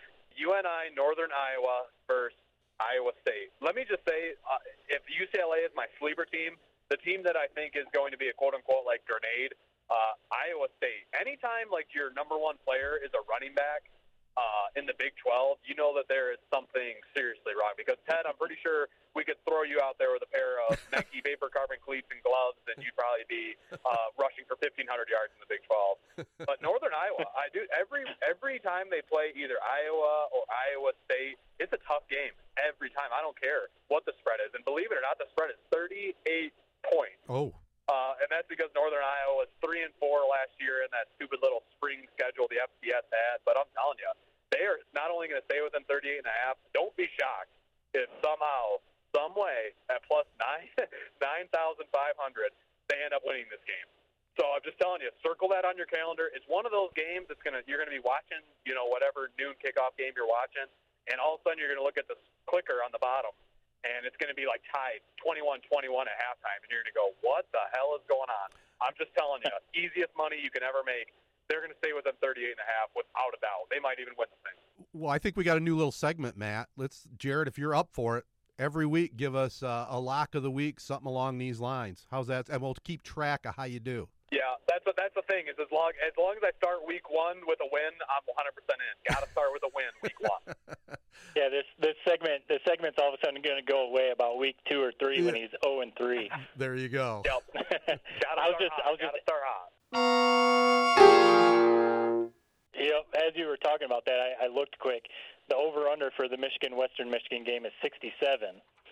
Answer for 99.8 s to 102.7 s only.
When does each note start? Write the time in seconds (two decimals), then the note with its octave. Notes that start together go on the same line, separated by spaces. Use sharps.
99.95 B3 F5 A#5 C#6
100.97 A#2 F4 G4 G#4 A5